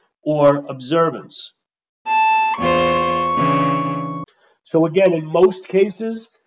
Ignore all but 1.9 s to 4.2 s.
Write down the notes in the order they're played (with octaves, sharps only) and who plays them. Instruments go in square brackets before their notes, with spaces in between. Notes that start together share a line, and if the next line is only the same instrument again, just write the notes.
[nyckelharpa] A5
[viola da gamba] E2 F4 C5 [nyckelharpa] C#6
[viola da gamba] C#3 E3 D4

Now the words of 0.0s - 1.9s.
or observance.